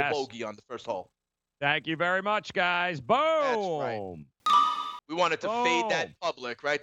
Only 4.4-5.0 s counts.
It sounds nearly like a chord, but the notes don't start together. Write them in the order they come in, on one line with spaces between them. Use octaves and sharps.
D#6 D6 B5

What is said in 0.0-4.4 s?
bogey on the first hole. Thank you very much, guys. Boom.